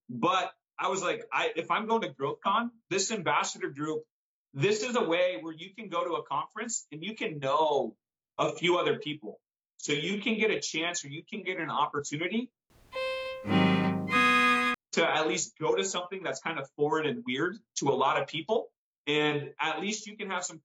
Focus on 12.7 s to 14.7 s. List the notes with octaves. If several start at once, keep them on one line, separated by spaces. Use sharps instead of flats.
C5
G#2 D#3 F#3 G3 C4 D#4
B3 C6 D#6 G#6 A#6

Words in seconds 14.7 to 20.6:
to at least go to something that's kind of foreign and weird to a lot of people. And at least you can have some